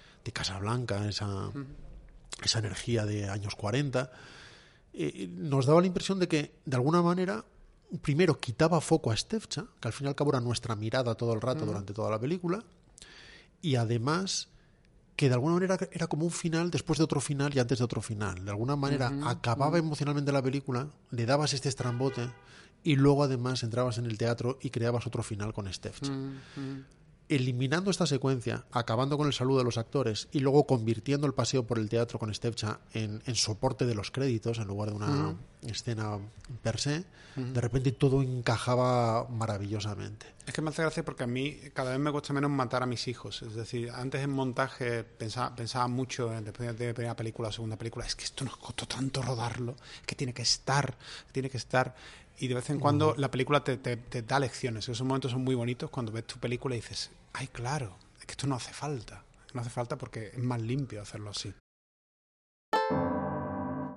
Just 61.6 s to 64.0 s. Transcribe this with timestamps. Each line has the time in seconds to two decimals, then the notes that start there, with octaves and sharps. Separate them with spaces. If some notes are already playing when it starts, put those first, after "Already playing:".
62.73 A4 C5
62.90 G1 F2